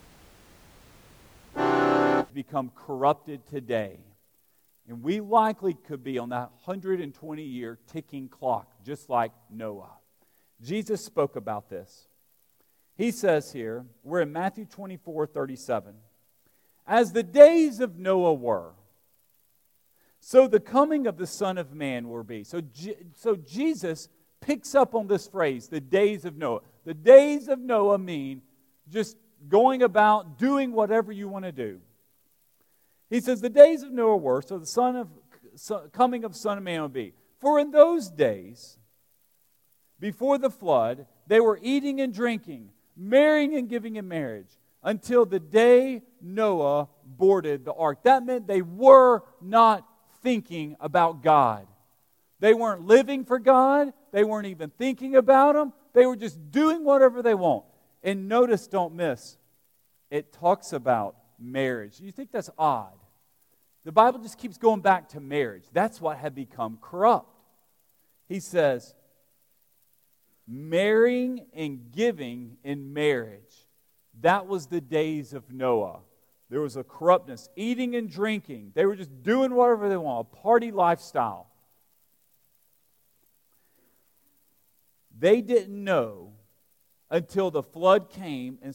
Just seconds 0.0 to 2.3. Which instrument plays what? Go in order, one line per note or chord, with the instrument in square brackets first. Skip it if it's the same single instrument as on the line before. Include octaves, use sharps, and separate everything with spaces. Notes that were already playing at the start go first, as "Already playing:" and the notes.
[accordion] C3 E3 F#3 C4 D4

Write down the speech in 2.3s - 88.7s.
become corrupted today. And we likely could be on that 120 year ticking clock, just like Noah. Jesus spoke about this. He says here, we're in Matthew 24 37. As the days of Noah were, so the coming of the Son of Man will be. So, so Jesus picks up on this phrase, the days of Noah. The days of Noah mean just going about doing whatever you want to do. He says, The days of Noah were, so the son of, so, coming of Son of Man will be. For in those days, before the flood, they were eating and drinking, marrying and giving in marriage, until the day Noah boarded the ark. That meant they were not thinking about God. They weren't living for God. They weren't even thinking about Him. They were just doing whatever they want. And notice, don't miss, it talks about marriage. You think that's odd? The Bible just keeps going back to marriage. That's what had become corrupt. He says, marrying and giving in marriage. That was the days of Noah. There was a corruptness, eating and drinking. They were just doing whatever they want, a party lifestyle. They didn't know until the flood came and